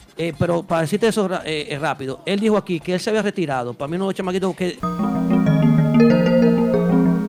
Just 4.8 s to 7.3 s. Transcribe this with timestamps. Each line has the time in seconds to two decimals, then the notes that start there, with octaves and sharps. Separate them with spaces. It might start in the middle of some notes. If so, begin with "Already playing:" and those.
4.83 F3 D#6
4.99 G#3 C4
5.15 F3
5.30 G#3 C4
5.46 D#3 D#5
5.62 A#3
5.78 D#3
5.94 A#3
6.00 A#4
6.10 F3 C5
6.26 A#3 C5
6.42 F3 A#4
6.58 A#3
6.74 F3 G#4
6.89 G#3 C4
7.05 F3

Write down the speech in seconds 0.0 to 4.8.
Eh, pero para decirte eso eh, eh, rápido, él dijo aquí que él se había retirado. Para mí los chamaquitos que...